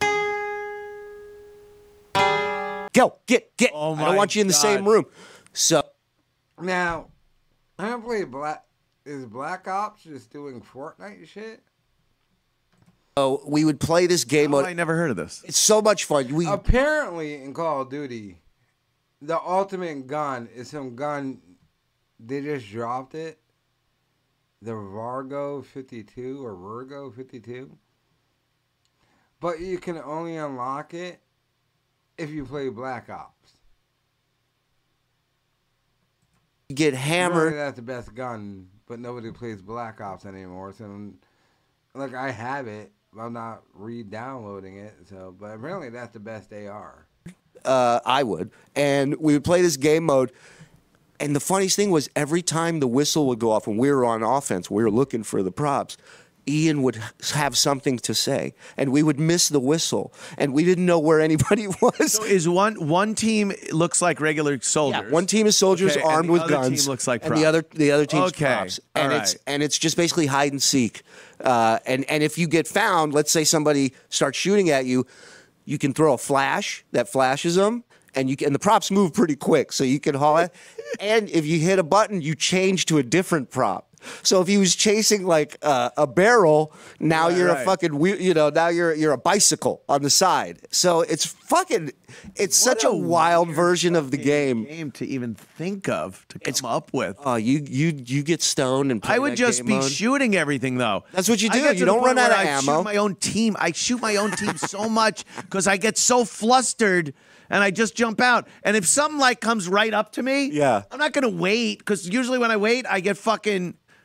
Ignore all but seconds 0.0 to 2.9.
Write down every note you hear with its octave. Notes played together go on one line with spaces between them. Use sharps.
G#4
G3 G#4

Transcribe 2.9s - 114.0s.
Go, get, get. Oh I don't want you in the same room. So Now, I don't believe Black. Is Black Ops just doing Fortnite shit? so we would play this game. Oh, mode. I never heard of this. it's so much fun. We Apparently, in Call of Duty, the ultimate gun is some gun. They just dropped it. The Vargo 52 or Virgo 52. But you can only unlock it if you play Black Ops. get hammered. that's the best gun, but nobody plays Black Ops anymore. So, like, I have it, but I'm not re-downloading it. So, but apparently that's the best AR. Uh, I would, and we would play this game mode. And the funniest thing was every time the whistle would go off when we were on offense, we were looking for the props. Ian would have something to say, and we would miss the whistle, and we didn't know where anybody was. So is one one team looks like regular soldiers? Yeah, one team is soldiers Okay, armed the with other guns. team looks like and the other the other team's Okay, props. And it's and it's just basically hide and seek. Uh, and and if you get found, let's say somebody starts shooting at you, you can throw a flash that flashes them. And you can, and the props move pretty quick, so you can haul it. and if you hit a button, you change to a different prop. So if he was chasing like uh, a barrel, now Right, you're a fucking wheel- you know now you're you're a bicycle on the side. So it's fucking it's such a, a wild version of the game. game to even think of to come up with. Oh, you you you get stoned and I would just be mode. shooting everything though. That's what you do. You don't run out of I ammo. Shoot my own team. I shoot my own team so much because I get so flustered and I just jump out. And if something like comes right up to me, Yeah. I'm not gonna wait because usually when I wait, I get fucking